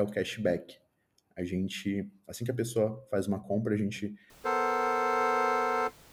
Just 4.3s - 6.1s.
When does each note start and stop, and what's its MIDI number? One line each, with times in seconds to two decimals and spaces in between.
4.45 5.87 59
4.45 5.87 69
4.45 5.87 70
4.45 5.87 72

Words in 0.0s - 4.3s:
o cashback. A gente, assim que a pessoa faz uma compra, a gente